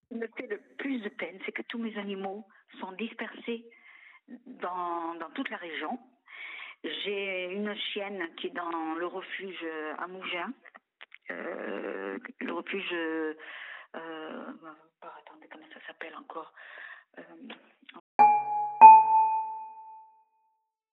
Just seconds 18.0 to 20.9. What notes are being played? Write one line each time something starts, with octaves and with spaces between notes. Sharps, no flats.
G#5
A5